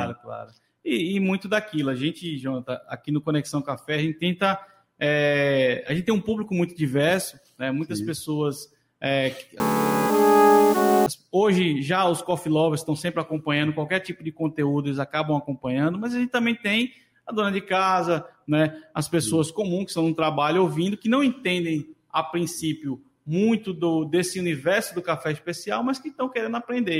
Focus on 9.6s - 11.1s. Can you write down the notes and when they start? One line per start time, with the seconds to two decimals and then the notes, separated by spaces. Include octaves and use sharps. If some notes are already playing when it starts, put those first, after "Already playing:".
Already playing: D3 F#3 A3 C#4 G#4 B4
10.08 G#3 D4 G#4
10.73 G#3 C#4 F#4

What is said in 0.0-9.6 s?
Claro, claro. E, e, muito daquilo, a gente, Jonathan, aqui no Conexão Café, a gente tenta, é, a gente tem um público muito diverso, né? muitas Sim. pessoas, é,